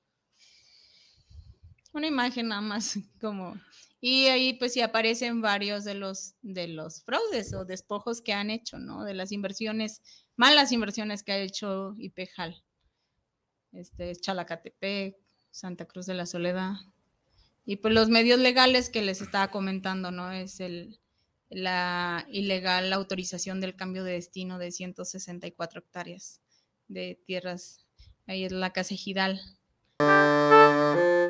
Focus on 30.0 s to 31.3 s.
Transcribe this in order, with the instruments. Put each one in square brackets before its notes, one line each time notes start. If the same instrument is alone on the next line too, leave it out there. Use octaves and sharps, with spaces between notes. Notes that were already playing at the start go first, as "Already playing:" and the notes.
Already playing: [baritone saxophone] D3
[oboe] G4
A4
[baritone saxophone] F3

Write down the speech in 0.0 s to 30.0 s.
Una imagen nada más como y ahí pues sí aparecen varios de los, de los fraudes o despojos que han hecho, ¿no? De las inversiones, malas inversiones que ha hecho IPEJAL. Este, Chalacatepec, Santa Cruz de la Soledad. Y pues los medios legales que les estaba comentando, ¿no? Es el, la ilegal autorización del cambio de destino de 164 hectáreas de tierras. Ahí es la Casa Ejidal,